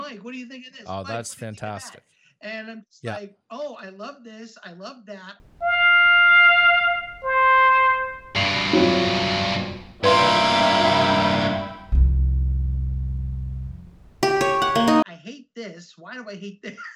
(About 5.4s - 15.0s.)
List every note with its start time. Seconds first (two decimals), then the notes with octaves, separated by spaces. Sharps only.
5.63 F5
7.24 C5
8.35 G2 B2 C7 F7 F#7
8.73 F2 F#3
10.04 G2 A#3 B4 E5 G5 B5 C6
11.92 C2 F2
14.23 G4
14.41 C#5
14.62 F#5
14.75 A#3
14.88 D#4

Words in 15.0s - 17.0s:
I hate this. Why do I hate this?